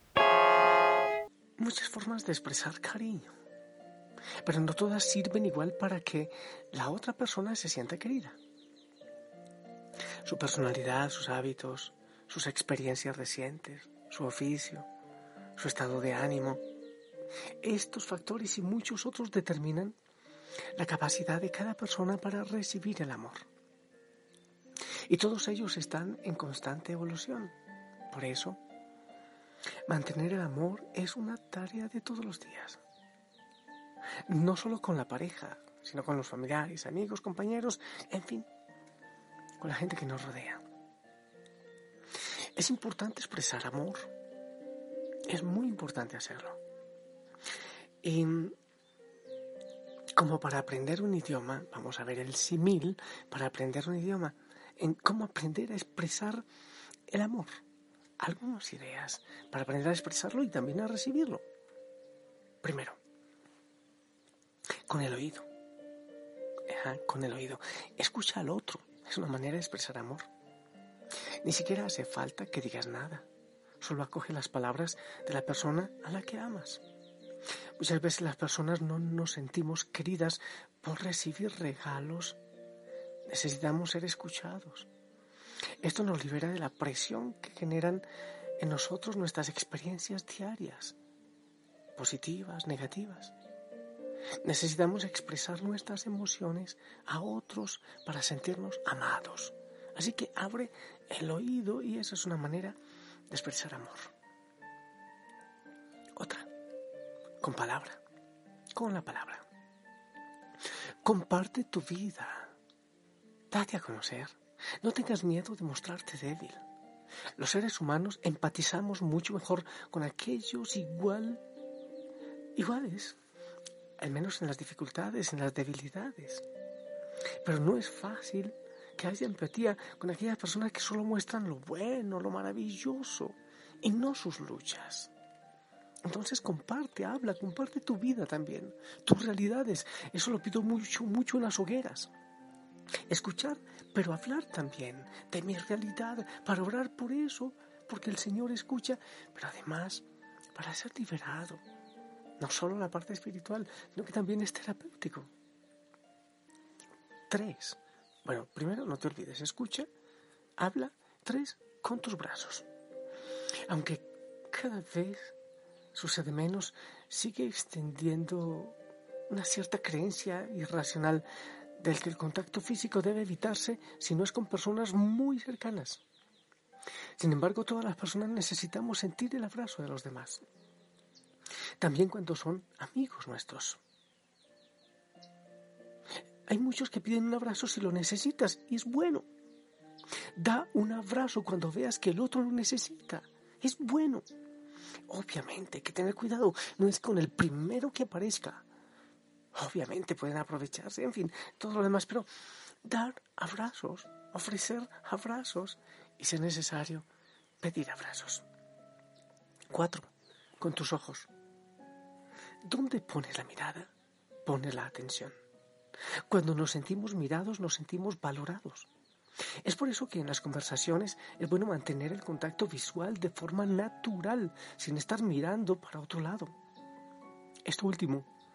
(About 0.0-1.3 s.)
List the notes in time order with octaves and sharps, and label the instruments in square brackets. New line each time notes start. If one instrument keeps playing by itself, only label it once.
[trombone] F3 [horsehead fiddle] G#4 [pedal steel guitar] C#5 [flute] E5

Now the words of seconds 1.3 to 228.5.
muchas formas de expresar cariño, pero no todas sirven igual para que la otra persona se sienta querida. Su personalidad, sus hábitos, sus experiencias recientes, su oficio, su estado de ánimo. Estos factores y muchos otros determinan la capacidad de cada persona para recibir el amor. Y todos ellos están en constante evolución. Por eso, mantener el amor es una tarea de todos los días. No solo con la pareja, sino con los familiares, amigos, compañeros, en fin, con la gente que nos rodea. Es importante expresar amor. Es muy importante hacerlo. Y como para aprender un idioma, vamos a ver el simil para aprender un idioma, en cómo aprender a expresar el amor. Algunas ideas para aprender a expresarlo y también a recibirlo. Primero, con el oído. con el oído. Escucha al otro. Es una manera de expresar amor. Ni siquiera hace falta que digas nada. Solo acoge las palabras de la persona a la que amas. Muchas veces las personas no nos sentimos queridas por recibir regalos. Necesitamos ser escuchados. Esto nos libera de la presión que generan en nosotros nuestras experiencias diarias, positivas, negativas. Necesitamos expresar nuestras emociones a otros para sentirnos amados. Así que abre el oído y esa es una manera de expresar amor. Otra, con palabra, con la palabra. Comparte tu vida. Date a conocer. No tengas miedo de mostrarte débil. Los seres humanos empatizamos mucho mejor con aquellos igual, iguales, al menos en las dificultades, en las debilidades. Pero no es fácil que haya empatía con aquellas personas que solo muestran lo bueno, lo maravilloso y no sus luchas. Entonces comparte, habla, comparte tu vida también, tus realidades. Eso lo pido mucho, mucho en las hogueras. Escuchar, pero hablar también de mi realidad, para orar por eso, porque el Señor escucha, pero además para ser liberado. No solo la parte espiritual, sino que también es terapéutico. Tres, bueno, primero no te olvides, escucha, habla, tres, con tus brazos. Aunque cada vez sucede menos, sigue extendiendo una cierta creencia irracional del que el contacto físico debe evitarse si no es con personas muy cercanas. Sin embargo, todas las personas necesitamos sentir el abrazo de los demás, también cuando son amigos nuestros. Hay muchos que piden un abrazo si lo necesitas y es bueno. Da un abrazo cuando veas que el otro lo necesita. Es bueno. Obviamente hay que tener cuidado. No es con el primero que aparezca. Obviamente pueden aprovecharse, en fin, todo lo demás, pero dar abrazos, ofrecer abrazos y, si es necesario, pedir abrazos. Cuatro, con tus ojos. ¿Dónde pones la mirada? Pones la atención. Cuando nos sentimos mirados, nos sentimos valorados. Es por eso que en las conversaciones es bueno mantener el contacto visual de forma natural, sin estar mirando para otro lado. Esto último